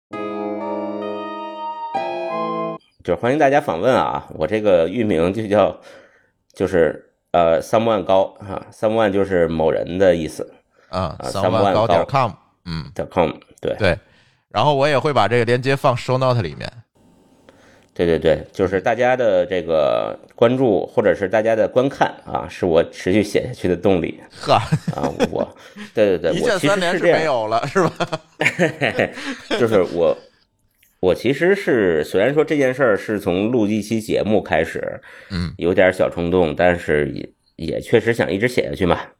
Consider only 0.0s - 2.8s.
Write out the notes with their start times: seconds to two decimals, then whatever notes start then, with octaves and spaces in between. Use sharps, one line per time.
0.13 G#2 E4 G#4
0.61 D5 A#5
1.02 D#5
1.94 F3 E5 G5 G#5
2.31 E3 A3 C6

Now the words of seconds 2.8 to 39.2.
就是欢迎大家访问啊！我这个域名就叫 就是呃 someone 高哈、someone 就是某人的意思 啊，啊三万高点 com，嗯，点 .com 对对。然后我也会把这个链接放 show note 里面。对对对，就是大家的这个关注或者是大家的观看啊，是我持续写下去的动力呵，啊！我对对对， 一我其键三连是没有了，是吧？就是我，我其实是虽然说这件事儿是从录一期节目开始，嗯，有点小冲动，但是也也确实想一直写下去嘛。